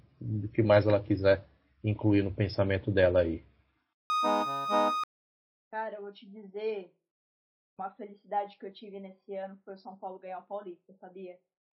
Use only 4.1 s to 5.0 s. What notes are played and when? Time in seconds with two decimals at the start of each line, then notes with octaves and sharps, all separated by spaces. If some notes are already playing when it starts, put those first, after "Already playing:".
Already playing: D#6
4.23 G#3 B3 D#4
4.46 C#3
4.69 G#3 B3 D#4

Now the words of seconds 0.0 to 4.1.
do que mais ela quiser incluir no pensamento dela aí.